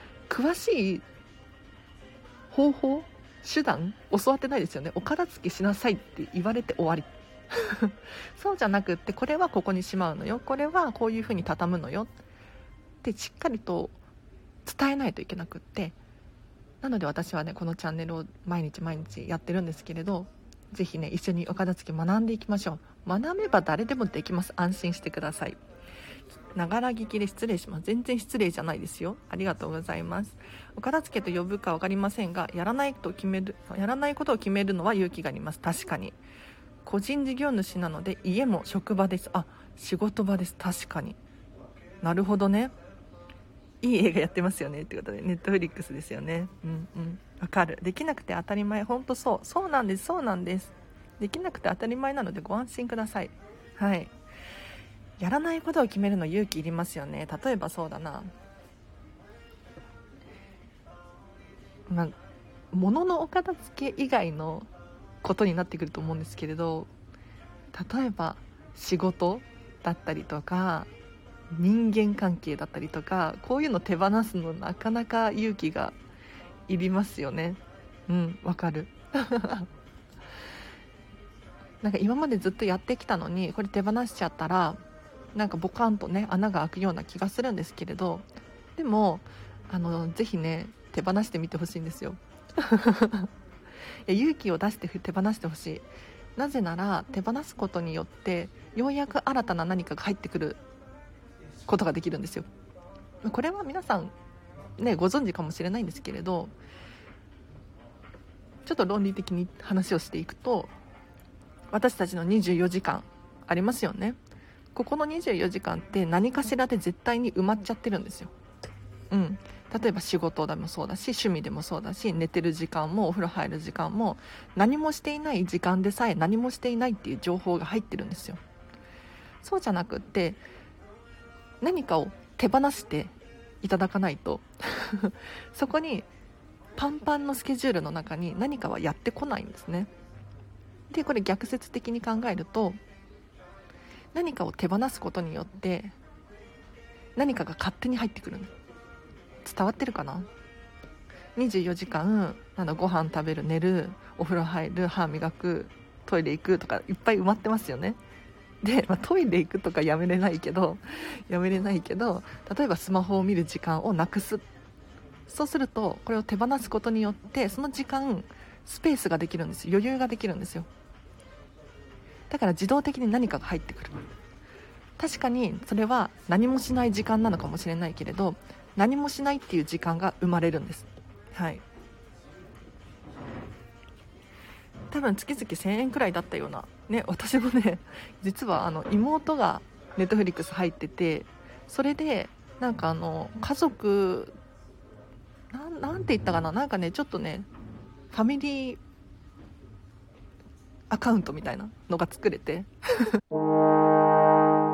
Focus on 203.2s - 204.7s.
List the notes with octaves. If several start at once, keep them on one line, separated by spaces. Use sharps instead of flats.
D#3 G#3 D#4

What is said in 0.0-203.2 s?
詳しい方法手段教わってないですよね。お片付けしなさいって言われて終わり。そうじゃなくってこれはここにしまうのよ。これはこういうふうに畳むのよ。ってしっかりと伝えないといけなくって。なので私はねこのチャンネルを毎日毎日やってるんですけれどぜひね一緒にお片付け学んでいきましょう。学べば誰でもできます。安心してください。ながら聞きで失礼します。全然失礼じゃないですよ。ありがとうございます。お片付けと呼ぶか分かりませんがやらないと決めるやらないことを決めるのは勇気があります。確かに。個人事業主なので家も職場です。あ仕事場です。確かに。なるほどね。いい映画やってますよね。ってことでネットフリックスですよね。うんうん。わかる。できなくて当たり前。ほんとそう。そうなんです。そうなんです。できなくて当たり前なのでご安心ください。はい。やらないことを決めるの勇気いりますよね。例えばそうだな。まあ物のお片付け以外のことになってくると思うんですけれど例えば仕事だったりとか人間関係だったりとかこういうの手放すのなかなか勇気がいりますよね。うんわかる。なんか今までずっとやってきたのにこれ手放しちゃったらなんかボカンとね穴が開くような気がするんですけれどでもあのぜひね手放してみてほしいんですよ。いや勇気を出して手放してほしい。なぜなら手放すことによってようやく新たな何かが入ってくることができるんですよ。これは皆さんねご存知かもしれないんですけれどちょっと論理的に話をしていくと 私たちの24時間 ありますよね。ここの24時間って何かしらで絶対に埋まっちゃってるんですよ。うん。例えば仕事でもそうだし趣味でもそうだし寝てる時間もお風呂入る時間も何もしていない時間でさえ何もしていないっていう情報が入ってるんですよ。そうじゃなくって何かを手放していただかないとそこにパンパンのスケジュールの中に何かはやってこないんですね。でこれ逆説的に考えると何かを手放すことによって何かが勝手に入ってくるんです伝わってるかな？24時間なんだご飯食べる寝るお風呂入る歯磨く トイレ行くとかいっぱい埋まってますよね。で、まあ、トイレ行くとかやめれないけどやめれないけど例えばスマホを見る時間をなくす。そうするとこれを手放すことによってその時間スペースができるんです余裕ができるんですよ。だから自動的に何かが入ってくる。確かにそれは何もしない時間なのかもしれないけれど何もしないっていう時間が生まれるんです。はい。多分月々1000円くらいだったようなね私もね 実はあの妹がネットフリックス入っててそれでなんかあの家族なんて言ったかななんかねちょっとねファミリーアカウントみたいなのが作れて